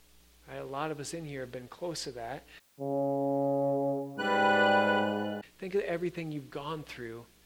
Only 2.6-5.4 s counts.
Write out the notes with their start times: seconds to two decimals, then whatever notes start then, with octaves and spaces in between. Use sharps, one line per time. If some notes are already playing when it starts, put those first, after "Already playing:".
2.80 C#3
4.18 G#2 G3 B4 F#6